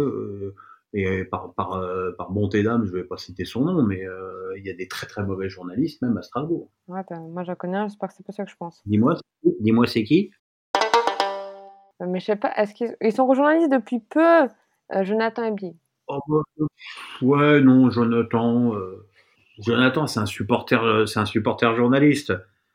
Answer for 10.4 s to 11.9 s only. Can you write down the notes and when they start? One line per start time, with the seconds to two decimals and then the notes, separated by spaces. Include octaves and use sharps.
10.75 G3
10.81 A3
10.94 A#3
11.07 G3
11.20 G3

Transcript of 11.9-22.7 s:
Euh, Mais je sais pas, est-ce qu'ils ils sont journalistes depuis peu Jonathan Ebdi. oh, bah, Ouais, non, Jonathan. Jonathan, c'est un supporter, c'est un supporter journaliste.